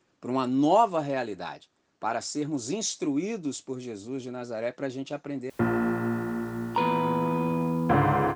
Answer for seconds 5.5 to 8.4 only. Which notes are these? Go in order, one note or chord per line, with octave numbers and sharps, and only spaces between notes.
A#1
E2 B4 A#5
C#2 G#2 D3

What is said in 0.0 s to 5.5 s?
para uma nova realidade, para sermos instruídos por Jesus de Nazaré para a gente aprender